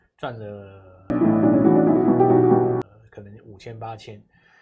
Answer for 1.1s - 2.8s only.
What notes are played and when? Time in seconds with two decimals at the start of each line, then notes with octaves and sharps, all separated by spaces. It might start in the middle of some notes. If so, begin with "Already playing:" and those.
Already playing: B1 D4
1.21 A2 E3 E4
1.43 B1 D4
1.53 C#4
1.59 E4
1.64 A2 E3 F#4
1.75 D4
1.87 B1 E4
1.95 F#4
2.04 B2 E4
2.19 G4
2.30 B1 F#4
2.43 F#4
2.51 B2 G4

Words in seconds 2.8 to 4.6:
可能五千八千。